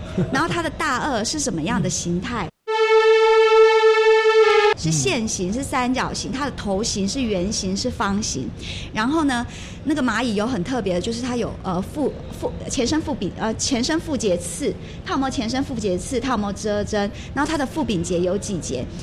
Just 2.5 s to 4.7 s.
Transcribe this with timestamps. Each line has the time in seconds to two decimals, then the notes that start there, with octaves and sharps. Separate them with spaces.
2.66 A4
4.39 G#4